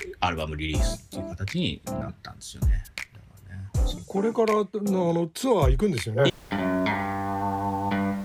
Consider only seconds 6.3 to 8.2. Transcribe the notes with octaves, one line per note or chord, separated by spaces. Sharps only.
G2
F#2
G#2
G2
G2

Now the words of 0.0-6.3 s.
アルバムリリースっていう形になったんですよね。だからねこれからのあのツアー行くんですよね。